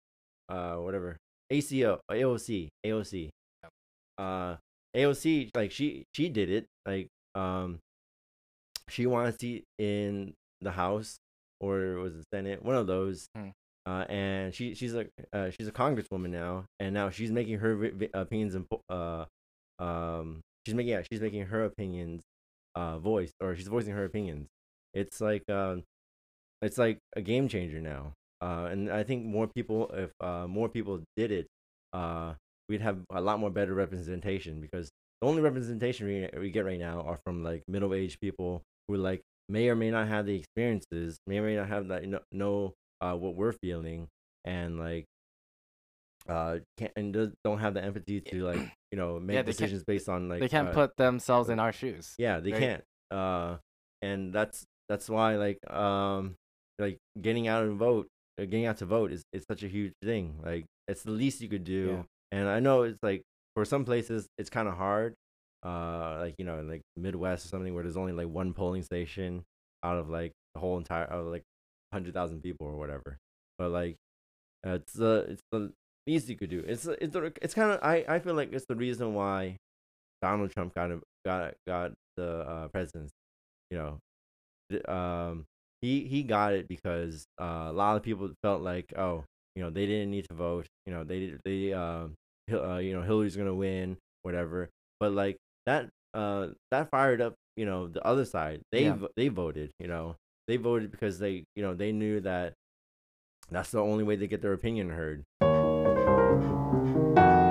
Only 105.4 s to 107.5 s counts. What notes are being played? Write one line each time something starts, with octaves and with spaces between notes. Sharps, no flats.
D#2 C#5
D#3
C2 C#5
C5
C2 C5
A#4
C#3
C#3
C3
D#3
F2 F#4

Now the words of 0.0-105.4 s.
uh whatever aco aoc aoc uh aoc like she she did it like um she wanted seat in the house or was it senate one of those. Hmm. uh and she she's a uh, she's a congresswoman now and now she's making her vi- vi- opinions and uh um she's making yeah she's making her opinions uh voiced or she's voicing her opinions it's like um it's like a game changer now uh and i think more people if uh more people did it uh we'd have a lot more better representation because the only representation we, we get right now are from like middle-aged people who like may or may not have the experiences may or may not have that know, know uh what we're feeling and like uh can't and don't have the empathy to like you know make can't- decisions based on like they can't uh, put themselves in our shoes. yeah they right? can't uh and that's that's why like um like getting out and vote uh, getting out to vote is it's such a huge thing like it's the least you could do and i know it's like for some places it's kind of hard uh like you know like midwest or something where there's only like one polling station out of like the whole entire out of like 100000 people or whatever but like uh, it's the it's the least you could do it's it's it's kind of i i feel like it's the reason why donald trump got got got the uh presidency you know um he he got it because uh, a lot of people felt like oh you know they didn't need to vote you know they did- they um uh, you know Hillary's gonna win whatever but like that uh that fired up you know the other side they Yeah. vo- they voted you know they voted because they you know they knew that that's the only way they get their opinion heard